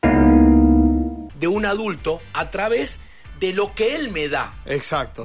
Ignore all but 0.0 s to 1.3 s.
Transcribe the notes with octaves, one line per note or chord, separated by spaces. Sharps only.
C#2 A#3 B3 D#4 E4 F5